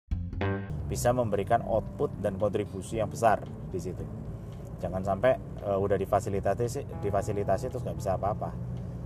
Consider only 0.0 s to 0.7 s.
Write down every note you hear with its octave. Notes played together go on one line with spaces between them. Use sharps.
F2
F2
G2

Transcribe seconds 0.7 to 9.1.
bisa memberikan output dan kontribusi yang besar di situ. Jangan sampai uh, udah difasilitasi difasilitasi terus nggak bisa apa-apa.